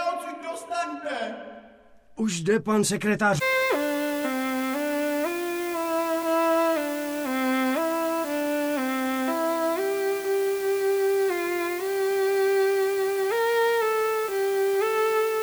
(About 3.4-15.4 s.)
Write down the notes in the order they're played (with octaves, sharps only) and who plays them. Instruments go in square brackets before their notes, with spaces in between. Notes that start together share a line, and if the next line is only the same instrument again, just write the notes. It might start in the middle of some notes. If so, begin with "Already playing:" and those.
Already playing: [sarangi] C5
D4
C4
D4
F4
E4
E4
D4
C4
E4
D4
C4
E4
G4
G4
F4
G4
A#4
A4
G4
A4